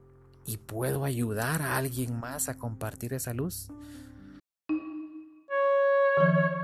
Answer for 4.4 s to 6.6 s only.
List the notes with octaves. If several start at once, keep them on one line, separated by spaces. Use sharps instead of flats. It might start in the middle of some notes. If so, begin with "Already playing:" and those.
D#4
C#5
D#3 F3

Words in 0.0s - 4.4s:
¿Y puedo ayudar a alguien más a compartir esa luz?